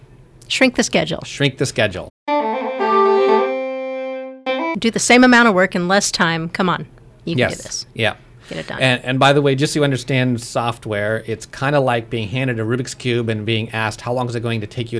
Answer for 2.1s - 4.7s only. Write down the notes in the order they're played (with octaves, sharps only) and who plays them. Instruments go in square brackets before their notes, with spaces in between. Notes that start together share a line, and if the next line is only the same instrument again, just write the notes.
[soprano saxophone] D4
A3
C4
A3
C4
[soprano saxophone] A3 [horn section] G4
[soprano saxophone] A3
A3
C4
A3
C4
C4
E4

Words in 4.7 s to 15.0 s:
Do the same amount of work in less time. Come on. You can yes. do this. Yeah. Get it done. And, and by the way, just so you understand software, it's kind of like being handed a Rubik's Cube and being asked, how long is it going to take you